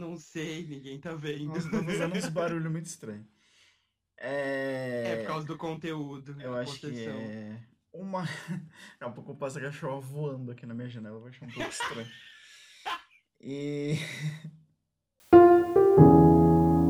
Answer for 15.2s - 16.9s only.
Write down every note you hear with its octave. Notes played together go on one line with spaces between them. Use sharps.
F4
G4
E2 C#3 E3 G#4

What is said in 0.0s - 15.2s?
Não sei, ninguém tá vendo. Estão fazendo uns barulhos muito estranhos. É. É por causa do conteúdo. Eu acho que possessão. é. Uma. Daqui a pouco passa cachorro voando aqui na minha janela, eu vou achar um pouco estranho. E.